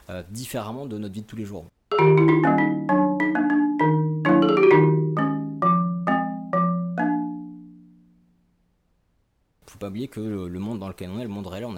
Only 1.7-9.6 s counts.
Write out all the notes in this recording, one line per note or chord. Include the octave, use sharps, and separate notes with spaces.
G#4
D#3 F4 G4
E4
D#4 F4
G3 A#3 C#4
D#4
F#3 D4
D#4
A#3 D4
D4
D#3 D#4
F#3 A#3 D4 E4
A4
G#4
G4
F#4
D#3 D#4 F4
G#3 C#4
F3
G#3 C4
F3
A#3 D4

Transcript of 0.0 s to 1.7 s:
différemment de notre vie de tous les jours.